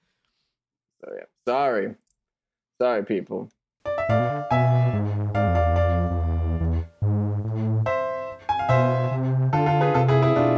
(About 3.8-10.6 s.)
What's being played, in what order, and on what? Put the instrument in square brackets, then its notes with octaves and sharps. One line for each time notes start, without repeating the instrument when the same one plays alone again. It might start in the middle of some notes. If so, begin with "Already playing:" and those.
[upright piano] D5
E5
[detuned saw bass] A2 [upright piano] D5 F5
[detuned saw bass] B2
D3
[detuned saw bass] B2 [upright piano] E5 G#5
[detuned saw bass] G#2
[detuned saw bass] G#2 [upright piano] D5 F5
[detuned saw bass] F2
[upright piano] D5 F5
[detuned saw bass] E2
[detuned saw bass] F2 [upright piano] D5 F5
[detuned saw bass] F2
E2
E2
G#2
A2
[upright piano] C5 E5
G#5
F5
[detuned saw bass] B2 [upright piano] C5 E5
[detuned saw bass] C3
[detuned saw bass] D3 [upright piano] F4 A4
[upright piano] F4 A4
G#4 B4
[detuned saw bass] C3 [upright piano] F4 A4
[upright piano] E4 G#4
E4 G#4
[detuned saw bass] B2 [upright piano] D4 F4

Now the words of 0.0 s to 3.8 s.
So yeah, sorry, sorry, people.